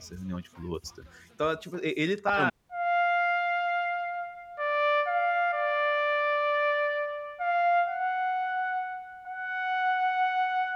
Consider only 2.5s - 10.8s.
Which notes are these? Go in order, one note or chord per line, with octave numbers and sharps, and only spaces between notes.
F5
D5
F5
D5
F5
F#5
F#5